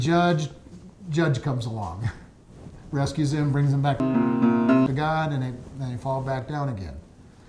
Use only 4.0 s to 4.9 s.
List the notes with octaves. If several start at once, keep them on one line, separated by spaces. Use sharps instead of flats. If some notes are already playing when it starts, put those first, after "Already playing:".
Already playing: C3 D#3
A#2
A#2
C3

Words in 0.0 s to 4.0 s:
judged, judge comes along, rescues them, brings them back